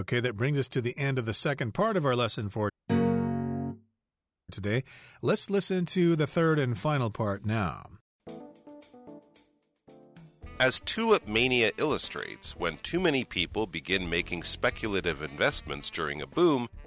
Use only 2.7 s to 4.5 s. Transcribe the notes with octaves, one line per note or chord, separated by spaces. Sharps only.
F#2 C#3 F#3 A#3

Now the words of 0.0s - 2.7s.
Okay, that brings us to the end of the second part of our lesson for